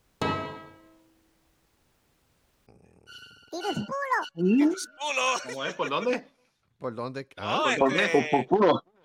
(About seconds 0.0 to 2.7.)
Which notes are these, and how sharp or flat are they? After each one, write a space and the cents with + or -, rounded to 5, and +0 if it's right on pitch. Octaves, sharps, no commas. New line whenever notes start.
E4 -30 C5 +0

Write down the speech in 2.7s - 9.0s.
Tirus pulo. Titus uno. ¿Cómo es? ¿Por dónde? ¿Por dónde? No, Ah, Por, este, por- por culo.